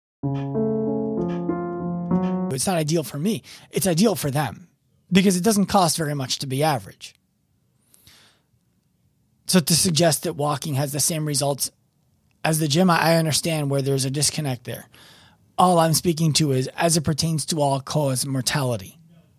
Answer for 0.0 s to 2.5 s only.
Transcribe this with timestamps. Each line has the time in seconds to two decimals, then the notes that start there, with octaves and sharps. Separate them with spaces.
0.23 C#3
0.55 A3
0.86 C#4
1.17 F3
1.49 F4
1.80 F3
2.11 F#3